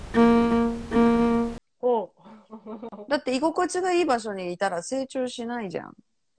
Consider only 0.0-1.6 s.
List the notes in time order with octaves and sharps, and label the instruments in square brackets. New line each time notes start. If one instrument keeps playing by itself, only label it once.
[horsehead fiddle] A#3
A#3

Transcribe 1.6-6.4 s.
おうだって居心地がいい場所にいたら成長しないじゃん。